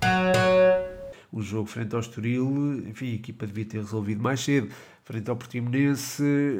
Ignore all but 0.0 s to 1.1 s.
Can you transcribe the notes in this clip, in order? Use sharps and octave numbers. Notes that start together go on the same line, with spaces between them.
F#3
F#3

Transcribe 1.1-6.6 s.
O jogo frente ao Estoril, enfim, a equipa devia ter resolvido mais cedo. Frente ao Portimonense,